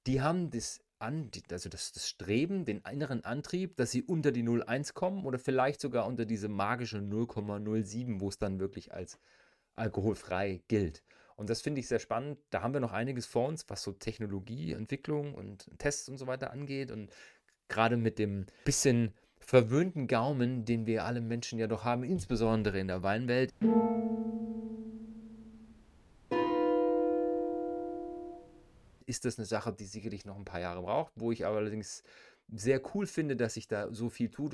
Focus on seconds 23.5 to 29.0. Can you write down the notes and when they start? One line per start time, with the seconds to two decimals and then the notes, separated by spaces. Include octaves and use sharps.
23.61 A3 A#3 A4
26.31 D#4 F4 B4